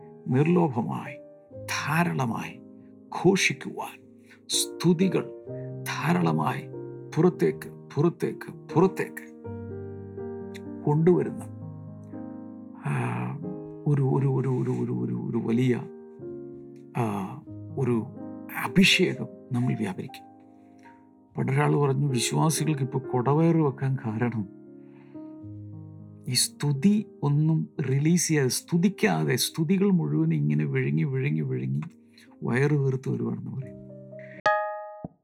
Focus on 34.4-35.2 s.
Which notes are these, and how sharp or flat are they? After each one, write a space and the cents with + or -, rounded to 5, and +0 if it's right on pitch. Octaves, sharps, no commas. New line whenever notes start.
D#5 +0 G#5 +15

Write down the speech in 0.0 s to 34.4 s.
നിർലോഭമായി ധാരാളമായി ഘോഷിക്കുവാൻ സ്തുതികൾ ധാരാളമായി പുറത്തേക്ക് പുറത്തേക്ക് പുറത്തേക്ക് കൊണ്ടുവരുന്ന. ഒരു ഒരു ഒരു ഒരു ഒരു ഒരു ഒരു വലിയ ഒരു അഭിഷേകം നമ്മൾ വ്യാപരിക്കും. പണ്ടൊരാൾ പറഞ്ഞു വിശ്വാസികൾക്ക് ഇപ്പോൾ കൊടവയറ് വെക്കാൻ കാരണം ഈ സ്തുതി ഒന്നും റിലീസ് ചെയ്യാതെ സ്തുതിക്കാതെ സ്തുതികൾ മുഴുവൻ ഇങ്ങനെ വിഴുങ്ങി വിഴുങ്ങി വിഴുങ്ങി വയറ് വീർത്ത് വരുവാണെന്ന് പറയും.